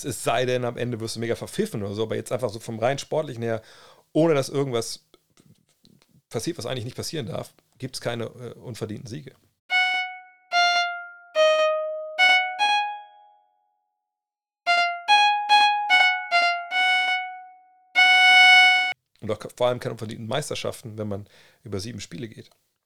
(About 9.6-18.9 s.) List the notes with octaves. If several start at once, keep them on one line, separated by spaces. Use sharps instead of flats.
F#5
F5
D#5
F#5
G#5
F5
G#5
G#5
F#5
F5
F#5
F#5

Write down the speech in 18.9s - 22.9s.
Und auch vor allem keine unverdienten Meisterschaften, wenn man über sieben Spiele geht.